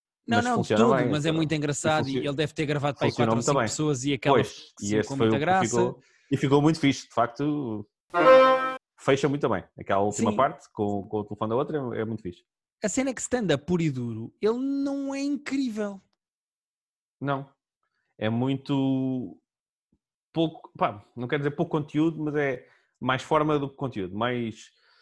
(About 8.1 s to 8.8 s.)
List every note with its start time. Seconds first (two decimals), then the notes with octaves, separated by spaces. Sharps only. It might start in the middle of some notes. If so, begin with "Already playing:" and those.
8.14 F3
8.20 D#3
8.25 C4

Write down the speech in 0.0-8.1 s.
Não, não, de tudo, bem, mas é muito engraçado e, ele deve ter gravado para aí funcionou 4 ou 5 muito bem. pessoas e acaba Pois, e esse com foi muita graça. ficou, e ficou muito fixe, de facto,